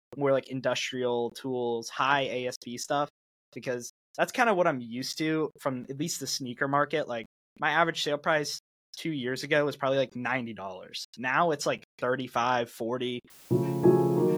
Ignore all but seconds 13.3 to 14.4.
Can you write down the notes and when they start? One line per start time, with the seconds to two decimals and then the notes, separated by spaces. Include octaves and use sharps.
13.50 C#3 F3 A3
13.83 C#3 F3 A3 G#4 G#5
14.16 D#3 F#3 A#3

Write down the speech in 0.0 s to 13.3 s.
more like industrial tools, high ASP stuff, because that's kind of what I'm used to from at least the sneaker market. Like my average sale price two years ago was probably like $90. Now it's like 35, 40.